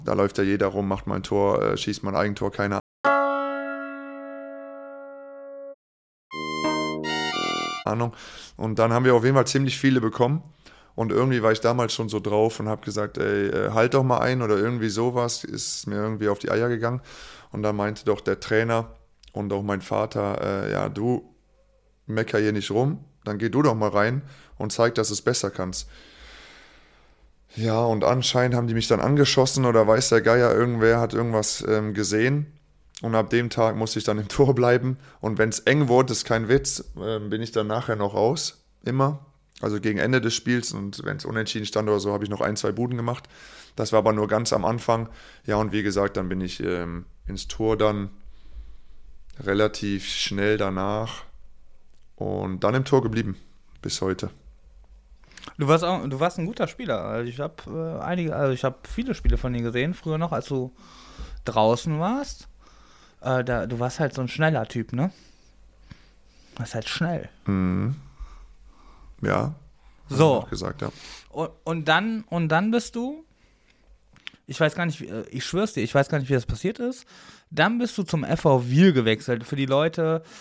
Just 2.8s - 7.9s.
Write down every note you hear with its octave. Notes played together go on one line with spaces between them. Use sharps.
C#4 E5
D#2 C6
D#4
F5 F#5 A#5
E1 D6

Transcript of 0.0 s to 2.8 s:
Da läuft ja jeder rum, macht mal ein Tor, äh, schießt mal ein Eigentor, keine